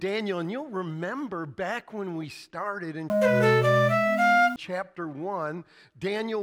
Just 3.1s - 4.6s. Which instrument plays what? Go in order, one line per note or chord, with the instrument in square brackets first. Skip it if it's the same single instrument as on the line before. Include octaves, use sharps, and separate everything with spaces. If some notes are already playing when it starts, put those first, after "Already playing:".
Already playing: [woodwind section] G#3
[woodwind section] B2 [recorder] B4 C5
[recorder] A4
[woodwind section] G#3 [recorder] D5
[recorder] E5
[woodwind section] B3
[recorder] F5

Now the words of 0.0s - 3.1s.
Daniel, and you'll remember back when we started in